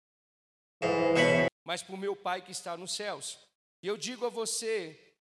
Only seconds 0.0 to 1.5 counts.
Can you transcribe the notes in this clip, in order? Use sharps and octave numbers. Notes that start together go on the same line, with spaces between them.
G#2 E3
B2 C#5 B5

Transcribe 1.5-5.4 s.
mas por meu Pai que está nos céus. E eu digo a você: